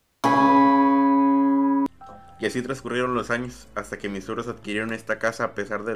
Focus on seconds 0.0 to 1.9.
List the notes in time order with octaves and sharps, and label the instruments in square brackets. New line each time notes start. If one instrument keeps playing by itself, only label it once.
[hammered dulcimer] C#3 G#5 B5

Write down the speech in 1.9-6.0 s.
Y así transcurrieron los años hasta que mis suegros adquirieron esta casa a pesar de